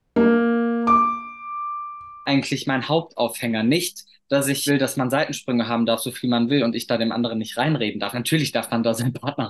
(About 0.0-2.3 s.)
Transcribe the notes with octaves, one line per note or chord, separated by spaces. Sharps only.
A#3
D6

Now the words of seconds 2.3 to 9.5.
eigentlich mein Hauptaufhänger. Nicht, dass ich will, dass man Seitensprünge haben darf, so viel man will und ich da dem anderen nicht reinreden darf. Natürlich darf man da seinen Partner